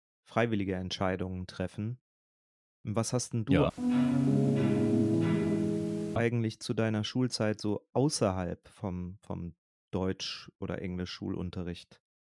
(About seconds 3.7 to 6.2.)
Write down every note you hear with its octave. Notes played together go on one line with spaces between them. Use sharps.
B3
C#3
C#3
G#3
A2
G#3
A2
A2
E3
G#3
G#3